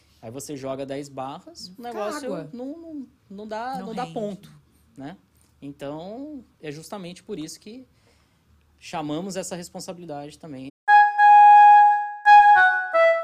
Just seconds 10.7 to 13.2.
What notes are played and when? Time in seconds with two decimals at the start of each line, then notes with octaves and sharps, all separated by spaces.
10.88 G#5
11.19 G#5
12.26 G#5
12.40 G#5
12.56 F#5
12.94 E5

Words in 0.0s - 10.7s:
Aí você joga 10 barras, o negócio não, não, não, dá, não, não dá ponto, né? Então, é justamente por isso que chamamos essa responsabilidade também